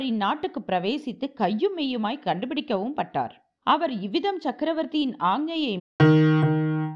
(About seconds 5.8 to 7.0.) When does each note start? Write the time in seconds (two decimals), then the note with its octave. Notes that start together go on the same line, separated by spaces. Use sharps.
6.00 D#3
6.43 D#3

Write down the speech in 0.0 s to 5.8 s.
இந்நாட்டுக்கு பிரவேசித்து கையும் மெய்யுமாய் கண்டுபிடிக்கவும் பட்டார். அவர் இவ்விதம் சக்கரவர்த்தியின் ஆஞ்ஞையை